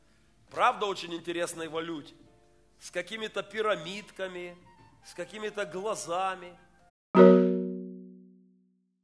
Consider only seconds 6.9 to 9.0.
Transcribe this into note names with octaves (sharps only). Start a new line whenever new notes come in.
F#3 B3 F#4 A#4 C#5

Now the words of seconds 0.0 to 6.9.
Правда, очень интересной валюте. С какими-то пирамидками, с какими-то глазами.